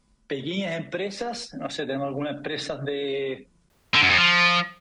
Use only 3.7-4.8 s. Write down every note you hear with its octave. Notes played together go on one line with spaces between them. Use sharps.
D3
F#2
F2
F3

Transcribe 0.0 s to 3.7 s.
pequeñas empresas, no sé, tenemos algunas empresas de